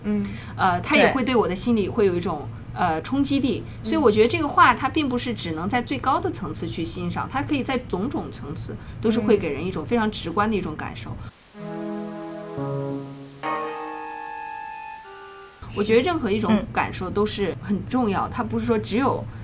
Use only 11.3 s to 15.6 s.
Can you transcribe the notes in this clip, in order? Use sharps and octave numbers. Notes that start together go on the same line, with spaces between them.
E3 G#3
C#3
D#3 A3 D5 D#5 D6
G#5 A5
G4 F6 F#6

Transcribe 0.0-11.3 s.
嗯，呃，它也会对我的心里会有一种呃冲击力。所以我觉得这个画它并不是只能在最高的层次去欣赏，它可以在种种层次都是会给人一种非常直观的一种感受。